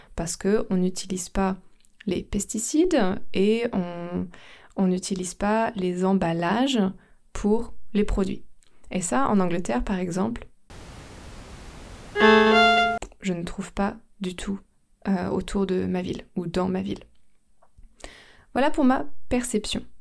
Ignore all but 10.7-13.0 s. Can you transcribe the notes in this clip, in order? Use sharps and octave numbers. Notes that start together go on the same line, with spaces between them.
A3 G#4
F5